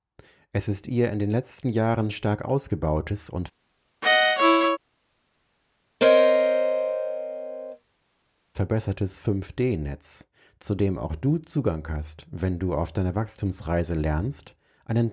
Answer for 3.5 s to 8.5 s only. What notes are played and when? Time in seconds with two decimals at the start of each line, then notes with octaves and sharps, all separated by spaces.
4.03 D#5 F#5
4.38 E4 C#5
6.01 C4 A#4 C5 C#5 D#5